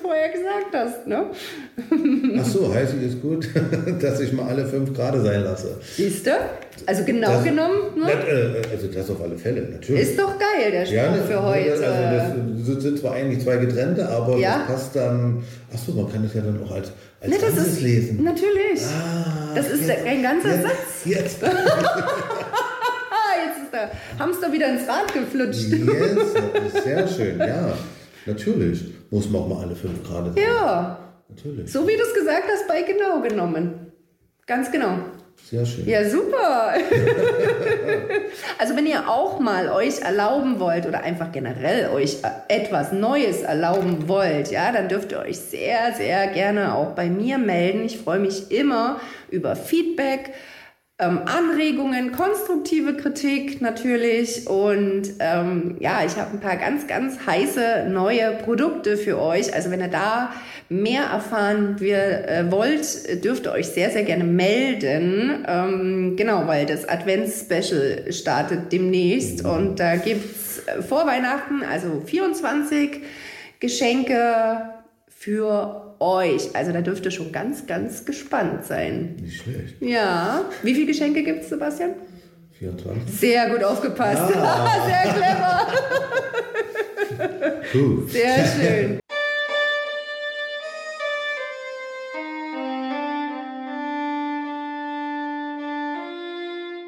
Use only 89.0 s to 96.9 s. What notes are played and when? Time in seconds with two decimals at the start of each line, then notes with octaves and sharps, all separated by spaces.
89.10 D5
89.47 D5
89.85 D5
90.62 D#5
91.00 D5
91.38 C5
92.15 D#4
92.53 C4
92.91 D4
93.29 C4
93.67 D4
94.43 D4
95.57 D4
95.95 F4